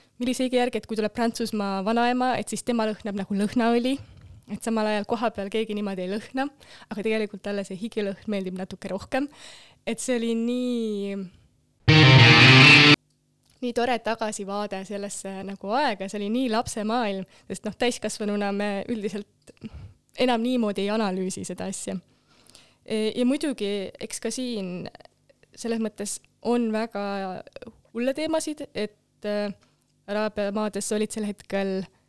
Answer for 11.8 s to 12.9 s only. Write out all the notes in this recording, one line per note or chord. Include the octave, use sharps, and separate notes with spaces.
D#3
C3
A#2
C3
D3